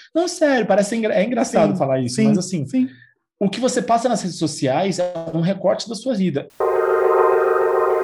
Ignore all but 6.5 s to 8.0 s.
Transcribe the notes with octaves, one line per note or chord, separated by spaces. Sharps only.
F#4 G4 A4 A#4 C5 D#5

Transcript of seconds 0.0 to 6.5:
Não, sério, parece engra é engraçado sim, falar isso, sim, mas assim, sim. o que você passa nas redes sociais é um recorte da sua vida.